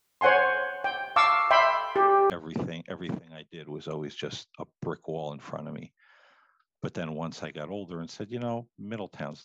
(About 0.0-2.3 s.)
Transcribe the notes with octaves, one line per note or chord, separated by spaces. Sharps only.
C5 C#5 F#5 G#5 C6
G5
F5 A5 C#6 D6 E6
E5 G5 B5 C6
G4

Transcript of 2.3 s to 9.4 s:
everything everything i did was always just a brick wall in front of me but then once i got older and said you know middletown's